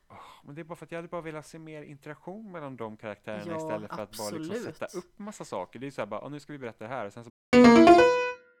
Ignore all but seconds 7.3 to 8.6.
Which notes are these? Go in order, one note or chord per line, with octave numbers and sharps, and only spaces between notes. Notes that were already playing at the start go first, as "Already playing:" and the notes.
B3
A#3
E4
F4
B4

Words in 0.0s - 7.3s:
Men det är bara för att jag hade bara velat se mer interaktion mellan de karaktärerna Ja, istället för att bara liksom absolut. sätta upp massa saker. Det är så här bara, ah, nu ska vi berätta det här och sen så